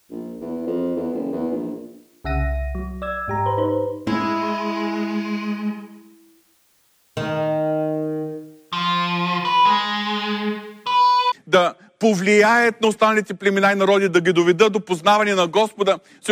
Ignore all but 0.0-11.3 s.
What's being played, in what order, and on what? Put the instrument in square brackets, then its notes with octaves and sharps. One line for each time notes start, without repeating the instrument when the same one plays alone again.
[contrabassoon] A#1
E2
F2
E2
F#1
E2
A#1
[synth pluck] C2 C#3 E5 F#5 A#6 D#7
F#3
D5 E6 G#6
G#2 G4 A#5
B4 C5
D#4 B4 C5
[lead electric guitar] G#3 [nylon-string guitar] E4
[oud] D#3
[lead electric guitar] F3
B4
G#3
B4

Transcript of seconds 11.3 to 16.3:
да повлияят на останалите племена и народи, да ги доведат до познаване на Господа, се